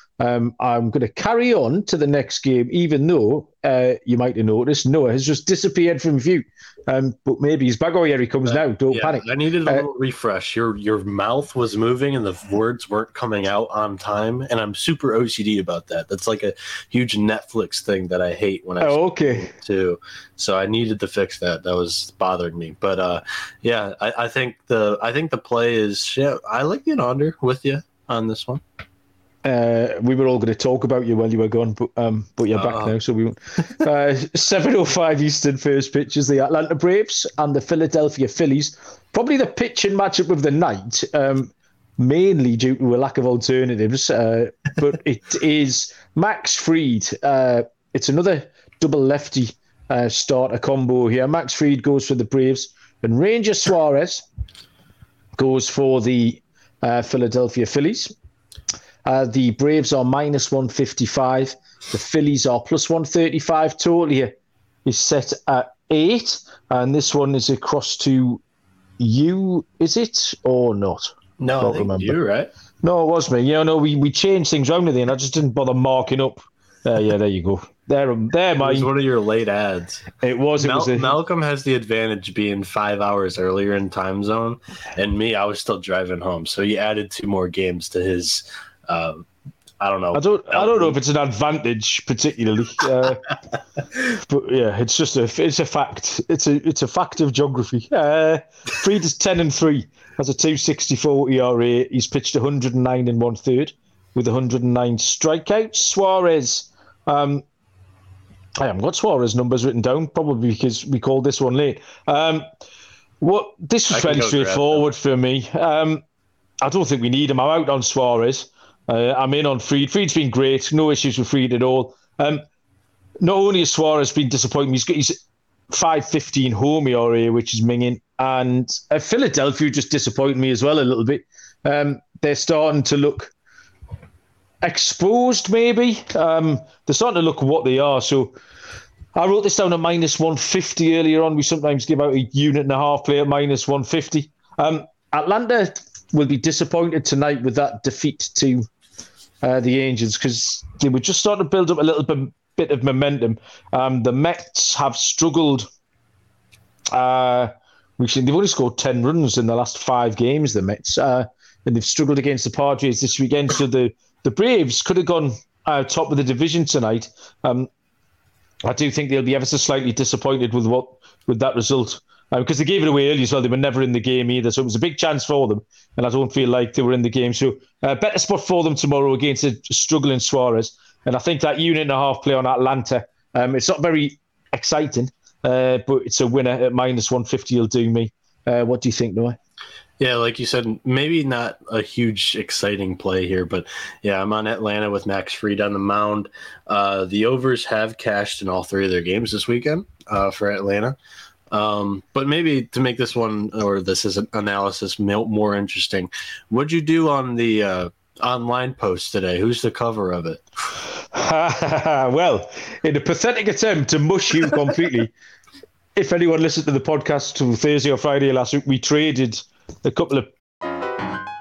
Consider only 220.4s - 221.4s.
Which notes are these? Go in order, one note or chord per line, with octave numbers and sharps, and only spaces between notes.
F2 C#4 F4 D#5 B5
F#4 G4 B4 C5 D#5 E6
B1 G2 C3 F#3 D#4 G#5
C6 F#6 G6
G#5